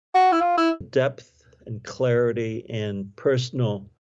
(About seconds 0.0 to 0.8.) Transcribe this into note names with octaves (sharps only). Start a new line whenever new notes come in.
F#4
E4
F4
E4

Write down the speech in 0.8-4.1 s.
depth and clarity and personal